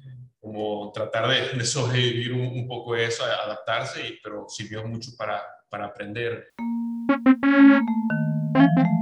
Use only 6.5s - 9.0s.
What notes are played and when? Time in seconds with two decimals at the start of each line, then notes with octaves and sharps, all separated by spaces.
6.59 A#3
7.09 C#4
7.26 C4
7.43 C#4
7.59 A3
7.74 A#3
7.87 A3
8.10 D#3
8.55 E3 C4
8.60 F3 C#4
8.77 G#3 C4
8.85 A3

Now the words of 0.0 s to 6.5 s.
como tratar de, sobrevivir un, poco eso, adaptarse, y, pero sirvió mucho para, para aprender